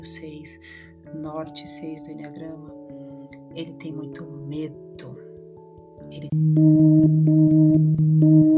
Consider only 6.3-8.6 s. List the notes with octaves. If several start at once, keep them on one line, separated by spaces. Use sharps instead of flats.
D#3
D#4
D#3
D#3
D#4
D#3
D#3
D#3
D#4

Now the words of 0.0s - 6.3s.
6, norte 6 do Enneagrama, ele tem muito medo, ele